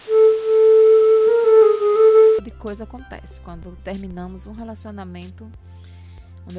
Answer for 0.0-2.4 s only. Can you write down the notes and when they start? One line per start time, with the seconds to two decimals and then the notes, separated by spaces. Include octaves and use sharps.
0.08 A4
0.43 A4
1.28 A#4
1.44 A4
1.62 G#4
1.79 G#4
1.96 A4
2.13 A4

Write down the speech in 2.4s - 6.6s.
de coisa acontece. Quando terminamos um relacionamento onde